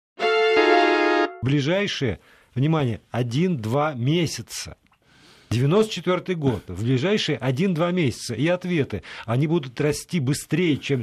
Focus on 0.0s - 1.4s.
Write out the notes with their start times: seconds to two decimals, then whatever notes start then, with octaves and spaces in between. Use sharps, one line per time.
0.18 F#4 A4 F5
0.57 D#4 F4 G#4